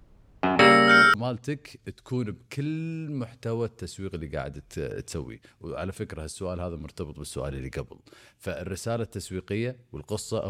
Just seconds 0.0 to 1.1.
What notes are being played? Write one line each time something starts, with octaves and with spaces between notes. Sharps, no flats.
F#2
C#3 G3 A#3 E6 A#6 C#7
F6 G6 C#7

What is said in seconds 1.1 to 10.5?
مالتك تكون بكل محتوى التسويق اللي قاعد تسويه وعلى فكرة هالسؤال هذا مرتبط بالسؤال اللي قبل. فالرسالة التسويقية والقصة